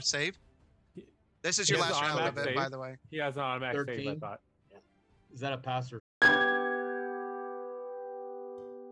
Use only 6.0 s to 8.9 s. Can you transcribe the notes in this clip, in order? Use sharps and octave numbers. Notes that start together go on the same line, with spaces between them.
B3 G4 G#6